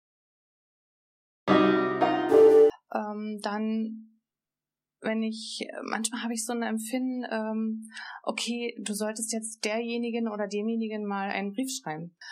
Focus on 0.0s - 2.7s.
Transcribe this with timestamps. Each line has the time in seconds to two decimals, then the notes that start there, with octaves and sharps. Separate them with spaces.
1.48 C2 G3 D#4 F#4
2.01 D#4 F4 F#5
2.30 D4 G4 A4 D5
2.49 A4